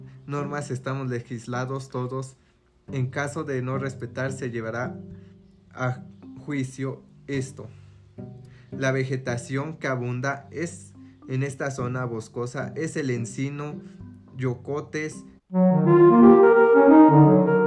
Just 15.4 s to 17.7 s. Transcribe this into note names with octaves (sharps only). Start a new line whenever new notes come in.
F#3
D#3
F4
A#3
G4
A#4
A#4
C#4
D#4
D3
F#3
A#4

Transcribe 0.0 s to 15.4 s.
normas estamos legislados todos. En caso de no respetar se llevará a juicio esto. La vegetación que abunda es en esta zona boscosa es el encino, yocotes